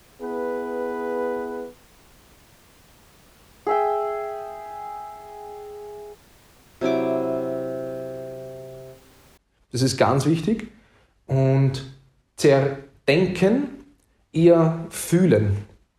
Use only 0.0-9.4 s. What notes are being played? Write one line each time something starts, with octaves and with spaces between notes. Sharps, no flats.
B3 E4 G#4 B4
G#4 E5 G5
C3 F#3 E4 D6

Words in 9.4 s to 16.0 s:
Das ist ganz wichtig. Und zer, denken, eher fühlen.